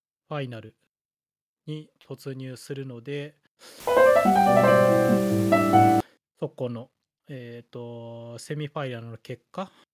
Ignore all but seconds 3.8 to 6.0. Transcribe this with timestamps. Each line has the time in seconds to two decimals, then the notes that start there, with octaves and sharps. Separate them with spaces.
3.87 B4
3.97 C5
4.06 D5
4.16 E5
4.25 G3 F#5
4.35 G5
4.46 B2 D5
4.56 E5
4.63 C5
4.67 C4 D5
4.88 E4
5.09 G3
5.30 A2
5.51 D4 E5
5.73 A2 F#5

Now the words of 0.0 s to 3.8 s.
ファイナルに突入するので、